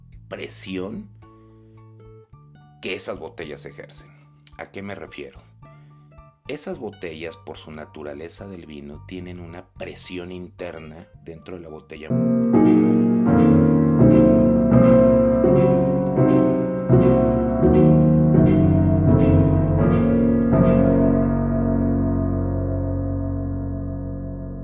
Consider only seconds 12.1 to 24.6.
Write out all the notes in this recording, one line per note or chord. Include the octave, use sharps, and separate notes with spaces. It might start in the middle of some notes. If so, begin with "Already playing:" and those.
Already playing: C3 F3 A#3
A#2 F#3 A#3 D#4 G#4
F2 D#3 A#3 C#4 F4
C2 A#2 F#3 C4 D#4
C2 A#2 F3 C4
C#3 F#3 C4 F#4
C3 F#3 C4 D#4
C2 A#2 F3 C4 F#4
D#2 D#3 F#3 C4 F#4
F#1 F#2 D#3 F#3
F#1 F2 D#3
A#2 F3 A#3 C#4
F#1 F#2 F3 A#3 C#4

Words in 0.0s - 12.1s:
presión que esas botellas ejercen. ¿A qué me refiero? Esas botellas, por su naturaleza del vino, tienen una presión interna dentro de la botella